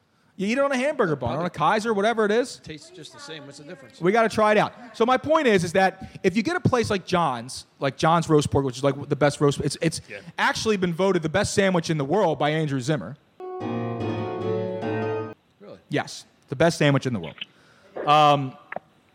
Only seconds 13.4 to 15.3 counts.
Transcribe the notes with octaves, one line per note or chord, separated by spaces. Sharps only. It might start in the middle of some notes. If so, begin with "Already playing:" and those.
Already playing: F#4
A#2 F3 C4 D#4
A2 F3 A3 D#4 F#4
F4
F#4
A2 F#3 A3
A2 A3 C4 D#4 F5
D#5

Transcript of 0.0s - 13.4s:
You eat it on a hamburger bun, on a Kaiser, whatever it is. Tastes just the same. What's the difference? We got to try it out. So my point is, is that if you get a place like John's, like John's Roast Pork, which is like the best roast, it's it's actually been voted the best sandwich in the world by Andrew Zimmern.